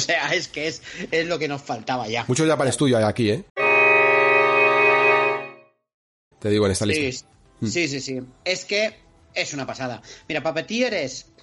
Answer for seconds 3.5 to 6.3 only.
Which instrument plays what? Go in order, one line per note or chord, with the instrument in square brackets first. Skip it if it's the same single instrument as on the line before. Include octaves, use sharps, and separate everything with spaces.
[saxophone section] A#2 C#3 G4 C#5 D#5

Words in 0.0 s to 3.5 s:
O sea, es que es, es lo que nos faltaba ya. Mucho Japan Studio hay aquí, ¿eh?